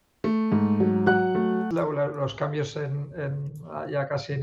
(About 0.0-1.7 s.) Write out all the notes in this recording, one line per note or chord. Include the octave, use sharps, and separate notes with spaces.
A3
G#2
F#3
F#3 F#5 F#6
A3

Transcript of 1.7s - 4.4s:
los cambios en, ya casi en